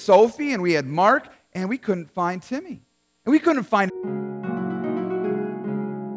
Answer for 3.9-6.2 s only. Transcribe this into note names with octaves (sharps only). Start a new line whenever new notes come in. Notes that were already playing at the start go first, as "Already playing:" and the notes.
Already playing: F#4 A#4
C#3 G#3
A#2 F#3 F#4
E4
E4
A#2 F#3 D#4
E4
F#4
C#3 G#3 G#4
C#3 G#3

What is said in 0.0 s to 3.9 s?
Sophie and we had Mark, and we couldn't find Timmy. And we couldn't find